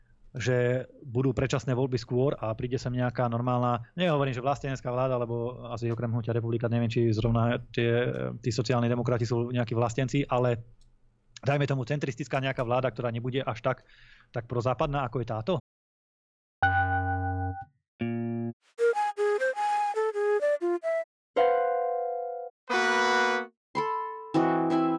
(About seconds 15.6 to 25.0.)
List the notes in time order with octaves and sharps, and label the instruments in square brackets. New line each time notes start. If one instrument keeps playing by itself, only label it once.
[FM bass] F#2 [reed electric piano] G5 F#6
[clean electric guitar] A#2
[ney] A#4
G#5
G#4
C5
G#5
A4
G#4
D5
F4
E5
[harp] B4 C5 F5 F#5
[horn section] A#3 B3 F#4 B4
[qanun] A4 B5 C6
E3 C4 F#4 D#5
C4 E4 E5 G#5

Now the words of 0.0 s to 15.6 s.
že budú predčasné voľby skôr a príde sem nejaká normálna, nehovorím, že vlastenecká vláda, lebo asi okrem hnutia republika, neviem, či zrovna tie, tí sociálni demokrati sú nejakí vlastenci, ale dajme tomu centristická nejaká vláda, ktorá nebude až tak, tak prozápadná, ako je táto.